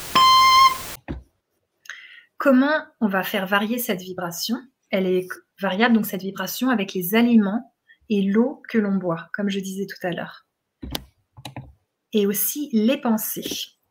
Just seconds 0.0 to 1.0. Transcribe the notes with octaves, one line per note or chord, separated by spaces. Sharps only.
C6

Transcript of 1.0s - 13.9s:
Comment on va faire varier cette vibration? Elle est variable, donc cette vibration, avec les aliments et l'eau que l'on boit, comme je disais tout à l'heure. Et aussi les pensées.